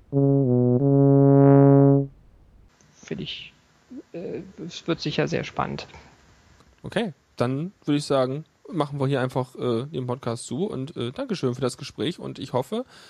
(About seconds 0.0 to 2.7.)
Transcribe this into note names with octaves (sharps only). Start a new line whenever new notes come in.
C#3
B2
C#3